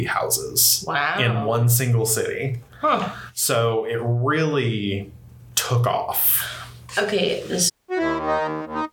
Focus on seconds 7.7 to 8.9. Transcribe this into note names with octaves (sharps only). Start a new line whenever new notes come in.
F#4
D#2 E4
D#3
D#4
D#2
D#2
D#4